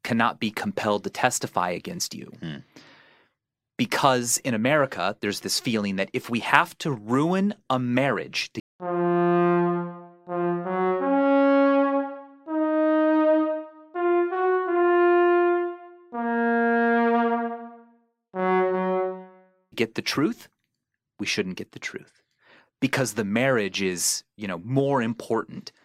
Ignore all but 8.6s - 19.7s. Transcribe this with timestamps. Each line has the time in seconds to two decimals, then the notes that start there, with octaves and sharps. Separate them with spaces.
8.82 F3
10.28 F3
10.65 F#3
11.02 C#4
12.48 D#4
13.95 F4
14.31 F#4
14.68 F4
16.14 A#3
18.34 F#3
18.71 F#3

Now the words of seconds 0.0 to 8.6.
cannot be compelled to testify against you. Hmm. Because in America, there's this feeling that if we have to ruin a marriage to